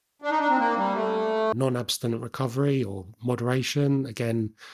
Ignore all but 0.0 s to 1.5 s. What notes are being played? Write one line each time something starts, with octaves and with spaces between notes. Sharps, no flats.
D4
D#4
D4
C4
A#3
G3
A3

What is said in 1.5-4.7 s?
non abstinent recovery or moderation, again,